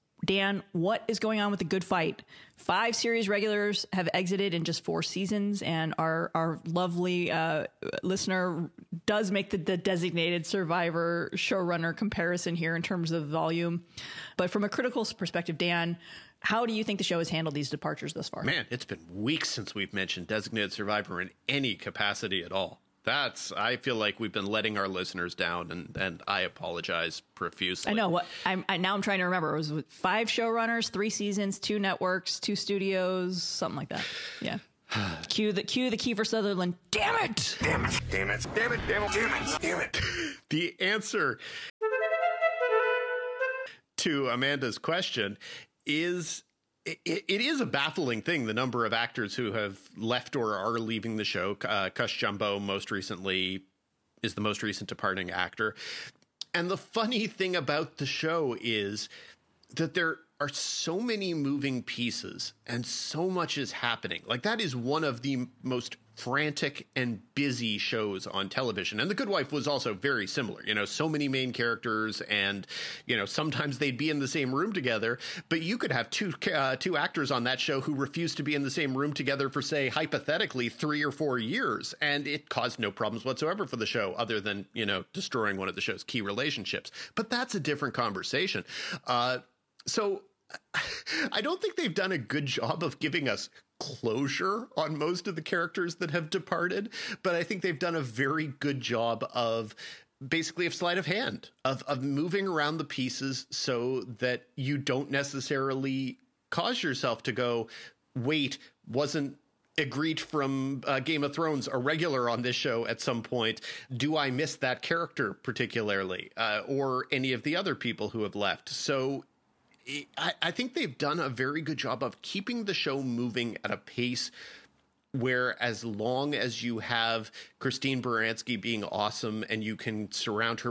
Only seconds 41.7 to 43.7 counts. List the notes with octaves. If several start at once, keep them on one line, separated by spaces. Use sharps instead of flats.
A4
C5
E5
E5
F5
E5
B4
A4
B4
C5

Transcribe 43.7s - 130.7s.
to Amanda's question is it, it is a baffling thing the number of actors who have left or are leaving the show. Uh, Cush Jumbo, most recently, is the most recent departing actor. And the funny thing about the show is that there are so many moving pieces and so much is happening. Like that is one of the most frantic and busy shows on television. And The Good Wife was also very similar. You know, so many main characters, and you know, sometimes they'd be in the same room together. But you could have two uh, two actors on that show who refused to be in the same room together for, say, hypothetically, three or four years, and it caused no problems whatsoever for the show, other than you know destroying one of the show's key relationships. But that's a different conversation. Uh, so I don't think they've done a good job of giving us closure on most of the characters that have departed, but I think they've done a very good job of basically a sleight of hand of of moving around the pieces so that you don't necessarily cause yourself to go, wait, wasn't Ygritte from uh, Game of Thrones a regular on this show at some point. Do I miss that character particularly, uh, or any of the other people who have left? So I, I think they've done a very good job of keeping the show moving at a pace where as long as you have Christine Baranski being awesome and you can surround her